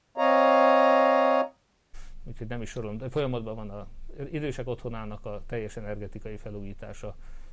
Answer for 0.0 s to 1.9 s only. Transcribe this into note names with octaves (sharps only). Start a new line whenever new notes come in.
C4 C#5 D#5 F5 A#5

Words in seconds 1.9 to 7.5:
úgyhogy nem is sorolom, de folyamatban van a idősek otthonának a teljes energetikai felújítása,